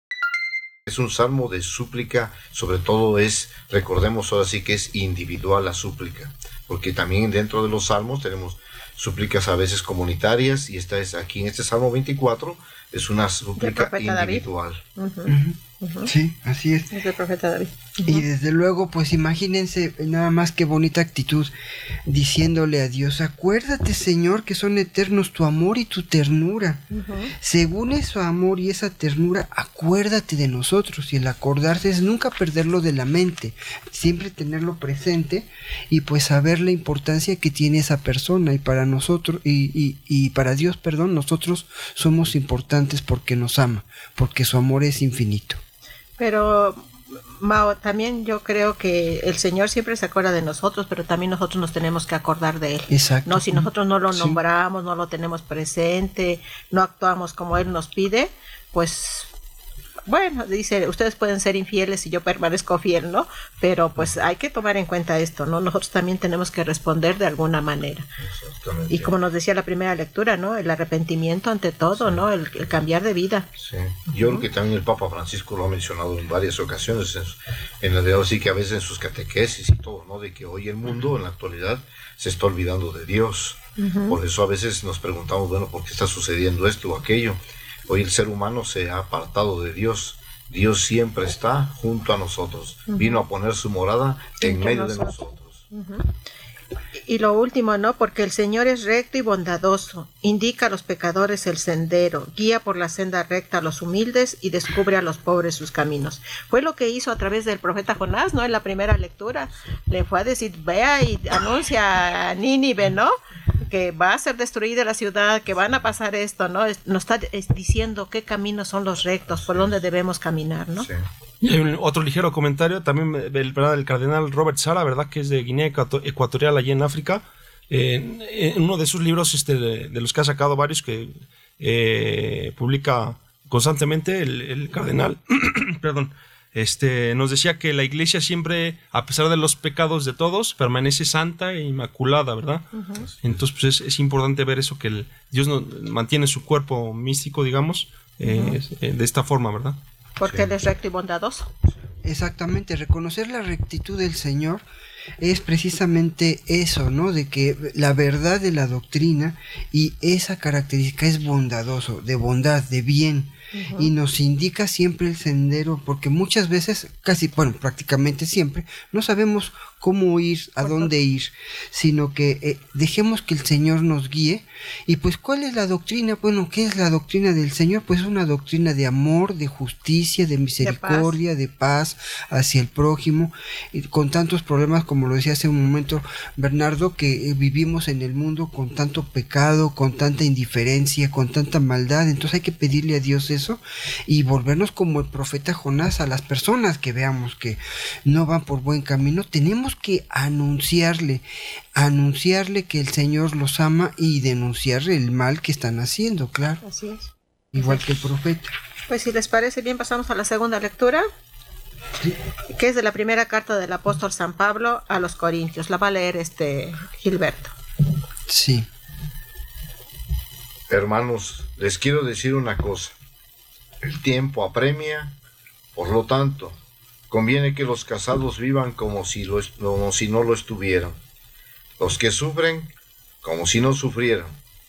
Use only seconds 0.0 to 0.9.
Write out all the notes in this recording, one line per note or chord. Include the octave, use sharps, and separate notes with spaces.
B6
F6
C7